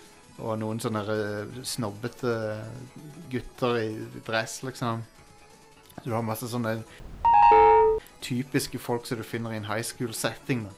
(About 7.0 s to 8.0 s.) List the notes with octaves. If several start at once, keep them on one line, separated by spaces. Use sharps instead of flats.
A#5
G#5
A#5
A4